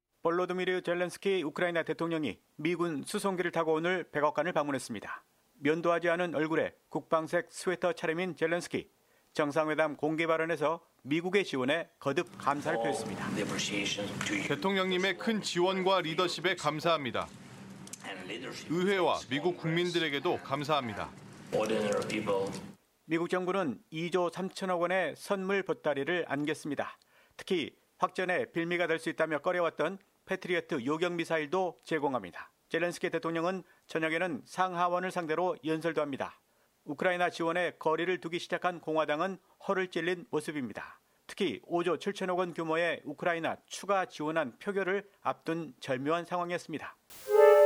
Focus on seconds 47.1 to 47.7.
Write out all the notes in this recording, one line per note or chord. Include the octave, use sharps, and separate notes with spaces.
G#4 A4 C5 D5